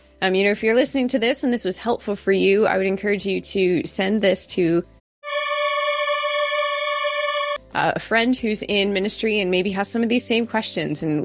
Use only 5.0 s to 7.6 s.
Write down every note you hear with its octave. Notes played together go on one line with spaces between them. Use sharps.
D5 C#6